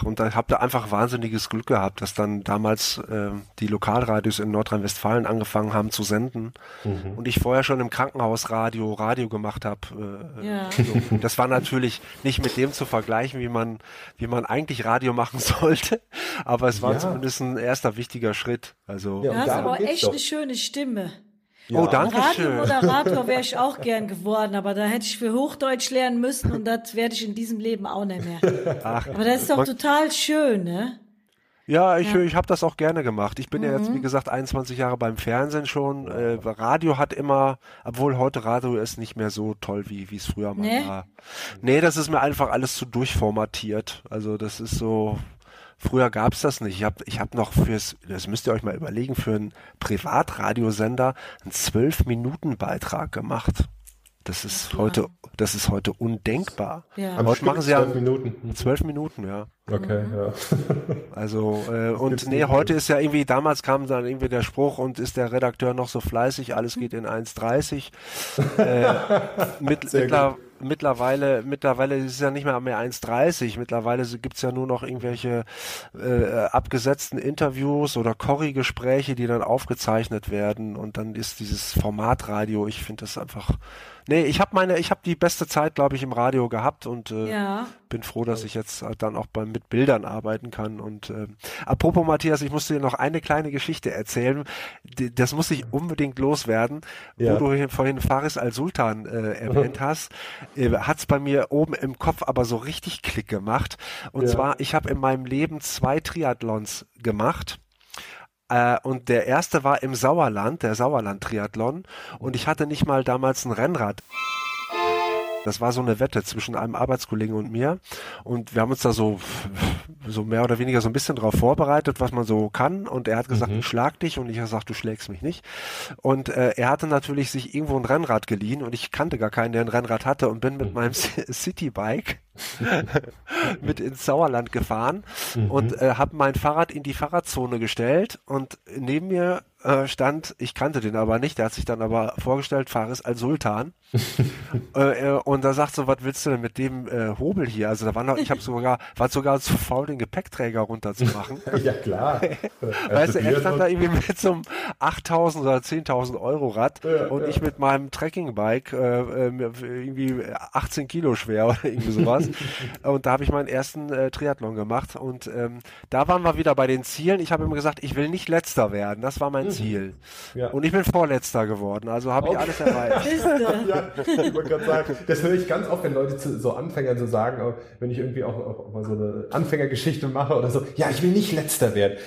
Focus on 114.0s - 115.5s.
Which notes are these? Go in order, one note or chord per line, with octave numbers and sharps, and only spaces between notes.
C6 D6 E6
F4 A4 A5 D#6
E5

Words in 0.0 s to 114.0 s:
Und da habe da einfach wahnsinniges Glück gehabt, dass dann damals ähm, die Lokalradios in Nordrhein-Westfalen angefangen haben zu senden. Mhm. Und ich vorher schon im Krankenhausradio Radio gemacht habe. Äh, Ja. so. Das war natürlich nicht mit dem zu vergleichen, wie man, wie man eigentlich Radio machen sollte. Aber es war Ja. zumindest ein erster wichtiger Schritt. Also, Ja, Du hast aber echt doch. eine schöne Stimme. oh, danke schön. Radiomoderator wäre ich auch gern geworden, aber da hätte ich für Hochdeutsch lernen müssen und das werde ich in diesem Leben auch nicht mehr. Ach, Aber das ist doch total schön, ne? Ja, ich, Ja. ich habe das auch gerne gemacht. Ich bin ja jetzt, wie gesagt, 21 Jahre beim Fernsehen schon. Äh, Radio hat immer, obwohl heute Radio ist nicht mehr so toll, wie wie es früher mal Nee? war. Nee, das ist mir einfach alles zu durchformatiert. Also das ist so, früher gab's das nicht. Ich habe ich hab noch fürs, das müsst ihr euch mal überlegen, für einen Privatradiosender einen 12-Minuten-Beitrag gemacht. Das ist heute, das ist heute undenkbar. Ja. Am Heute Stück machen sie ja zwölf Minuten. zwölf Minuten, ja. Okay, Mhm. ja. Also äh, und nee, heute ist ja irgendwie, damals kam dann irgendwie der Spruch und ist der Redakteur noch so fleißig, alles geht in 1,30. äh, mit, mittler, mittlerweile, mittlerweile ist es ja nicht mehr mehr 1,30. Mittlerweile gibt's ja nur noch irgendwelche äh, abgesetzten Interviews oder Corrie-Gespräche, die dann aufgezeichnet werden und dann ist dieses Formatradio, ich finde das einfach Nee, ich habe meine, ich habe die beste Zeit, glaube ich, im Radio gehabt und äh, ja. bin froh, dass ich jetzt halt dann auch beim mit Bildern arbeiten kann. Und äh, apropos Matthias, ich musste dir noch eine kleine Geschichte erzählen. Die, das muss ich unbedingt loswerden, ja. wo du vorhin Faris al-Sultan äh, erwähnt hast. Äh, hat's bei mir oben im Kopf aber so richtig Klick gemacht. Und ja. zwar, ich habe in meinem Leben zwei Triathlons gemacht äh, und der erste war im Sauerland, der Sauerland-Triathlon. Und ich hatte nicht mal damals ein Rennrad.